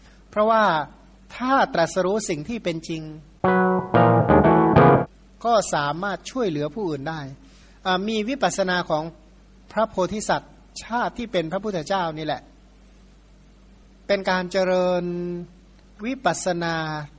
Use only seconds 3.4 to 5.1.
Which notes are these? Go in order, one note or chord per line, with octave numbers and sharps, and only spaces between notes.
F#3 B4
A#2 E3 F3 A#5
D#2 G#3 D4
E3 A3 E4 F#4
C#3 E3 F3 A#3 B3 A#4